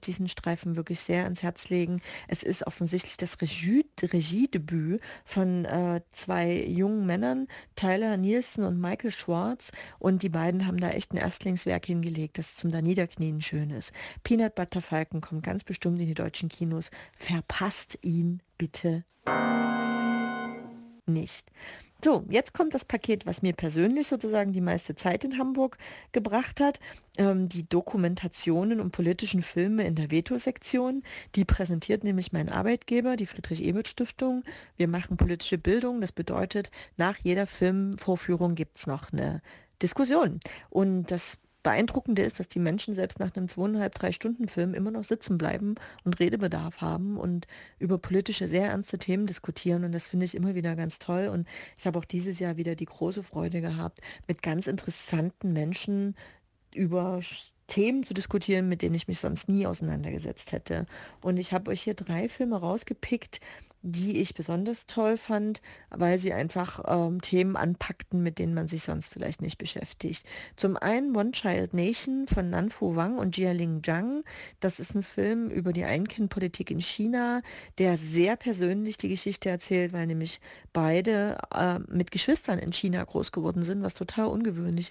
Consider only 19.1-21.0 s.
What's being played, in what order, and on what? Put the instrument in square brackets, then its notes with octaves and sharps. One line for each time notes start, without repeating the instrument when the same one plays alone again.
[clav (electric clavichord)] G2 C3 D#3 [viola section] A#3 [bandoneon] F#5 C6